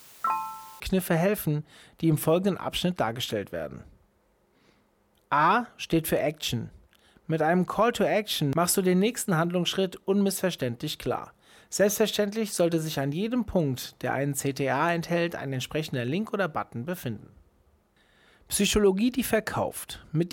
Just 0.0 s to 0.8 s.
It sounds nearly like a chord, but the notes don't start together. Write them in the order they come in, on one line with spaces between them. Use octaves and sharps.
E6 C6 A5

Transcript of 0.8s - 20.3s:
Kniffe helfen, die im folgenden Abschnitt dargestellt werden. A steht für Action. Mit einem Call to Action machst du den nächsten Handlungsschritt unmissverständlich klar. Selbstverständlich sollte sich an jedem Punkt, der einen CTA enthält, ein entsprechender Link oder Button befinden. Psychologie, die verkauft. Mit